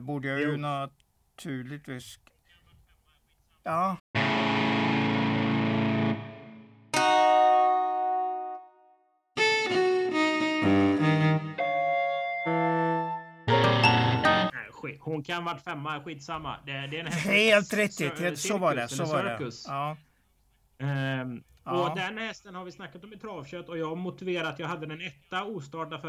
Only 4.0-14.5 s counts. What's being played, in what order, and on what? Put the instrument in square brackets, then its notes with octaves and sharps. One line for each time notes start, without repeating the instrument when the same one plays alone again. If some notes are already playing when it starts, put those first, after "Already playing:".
[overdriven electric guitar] A2 C#3
[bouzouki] D#4 F#4
[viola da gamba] A4
F#4
D#4
G2
D#3
[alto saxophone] C#5 [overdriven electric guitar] F5
[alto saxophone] E3 [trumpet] A5
[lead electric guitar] A#2 C4 [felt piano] G#4 A#4 C#5
[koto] G3
[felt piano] F#1 F#5 E7 [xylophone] A5 A#5
[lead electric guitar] F#3 G5 [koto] D#4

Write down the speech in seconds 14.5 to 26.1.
Nej. Hon kan varit femma, skitsamma. Det, det är en häst- helt riktigt. Helt, så var det. Så var det. Ja. Ehm, Ja. Och den hästen har vi snackat om i travkött och jag har motiverat att jag hade den etta ostartad för